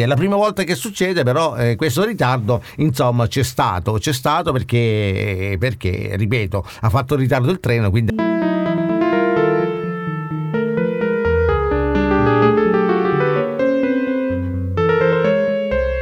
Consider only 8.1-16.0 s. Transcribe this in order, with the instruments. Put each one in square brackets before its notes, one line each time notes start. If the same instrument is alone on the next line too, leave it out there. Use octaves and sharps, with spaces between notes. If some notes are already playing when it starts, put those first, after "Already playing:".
Already playing: [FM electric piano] A3
[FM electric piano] F#3 [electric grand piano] E4
[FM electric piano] F#3 [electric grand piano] D#4
[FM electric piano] E3 [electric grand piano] E4
[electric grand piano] E4
[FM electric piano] A3 [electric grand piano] E4
[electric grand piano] F4
[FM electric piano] G3 [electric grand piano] A#4
[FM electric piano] D#3 [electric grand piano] A4
[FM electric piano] F3
F3
D#3
D#3
[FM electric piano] A3 [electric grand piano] A#4
[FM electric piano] F3 [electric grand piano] B4
[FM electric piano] G#3 [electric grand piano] A#4
[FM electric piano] E2 [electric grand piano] A#4
[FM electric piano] C#2 [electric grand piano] G#4
[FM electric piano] C#2 [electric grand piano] D4
[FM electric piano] G3 [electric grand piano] D4
[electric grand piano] G4
[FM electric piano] A#2
[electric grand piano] G#4
[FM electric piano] A3 [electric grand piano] G#4
[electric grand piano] A4
[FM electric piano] F#3
[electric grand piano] G4
[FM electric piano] F4 [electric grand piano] F#4
[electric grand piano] G4
[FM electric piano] D3
[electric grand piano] B4
[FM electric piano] A#3 [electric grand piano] C#5
[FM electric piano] C#4 [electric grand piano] C5
[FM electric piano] C4 [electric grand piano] B4
[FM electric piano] C4
F#2
F#2
[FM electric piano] E3 [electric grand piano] A4
[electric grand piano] A#4
[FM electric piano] E3 [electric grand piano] C5
[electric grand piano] C5
[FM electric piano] G#3 [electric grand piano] C#5
[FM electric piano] G#3
[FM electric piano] C2 [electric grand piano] C5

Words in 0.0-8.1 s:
è la prima volta che succede, però eh, questo ritardo, insomma, c'è stato. C'è stato perché. perché perché, ripeto, ha fatto ritardo il treno, quindi